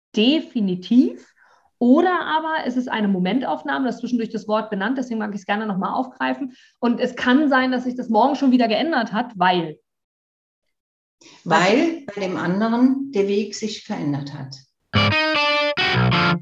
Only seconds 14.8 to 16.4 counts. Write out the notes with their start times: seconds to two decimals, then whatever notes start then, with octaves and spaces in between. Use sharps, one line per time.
14.95 G#2 D5
15.12 D#4
15.36 D5 A5
15.78 F#4 G4
15.93 B1
16.13 D3 F3